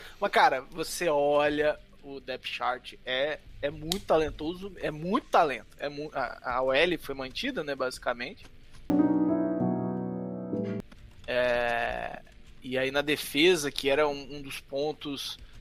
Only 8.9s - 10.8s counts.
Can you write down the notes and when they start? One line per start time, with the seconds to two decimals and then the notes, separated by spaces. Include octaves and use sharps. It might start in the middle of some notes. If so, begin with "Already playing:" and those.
Already playing: B2 F#3 C#4 D4
8.99 D#4
9.29 E4
9.60 B2 F#3
10.52 A2 E3 G3